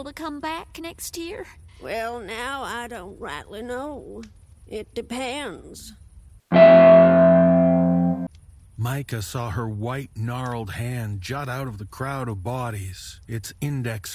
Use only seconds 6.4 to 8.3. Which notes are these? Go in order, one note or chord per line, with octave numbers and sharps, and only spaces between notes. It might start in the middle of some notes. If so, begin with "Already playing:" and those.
F2 C4 E5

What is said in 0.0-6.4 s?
to come back next year? Well, now I don't rightly know. It depends.